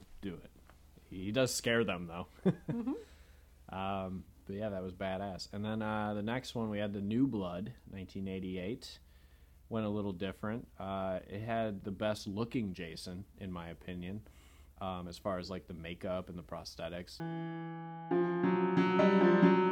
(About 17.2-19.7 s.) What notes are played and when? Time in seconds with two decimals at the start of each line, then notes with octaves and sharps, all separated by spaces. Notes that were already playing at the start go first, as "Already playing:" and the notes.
Already playing: E3
18.11 F3
18.43 F#3
18.77 F#3
18.99 G3
19.21 F3
19.42 F#3